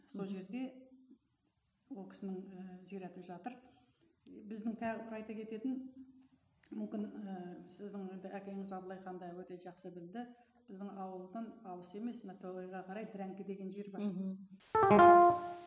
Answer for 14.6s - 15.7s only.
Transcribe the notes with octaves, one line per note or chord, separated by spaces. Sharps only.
A4
G4
G#3
F4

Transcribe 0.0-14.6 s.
Сол жерде ол кісінің ә, зираты жатыр. Біздің тағы бір айта кететін мүмкін ә, сіздің енді әкеңіз абылайхан да өте жақсы білді. Біздің ауылдан алыс емес тоғайға қарай дірәңкі деген жер бар.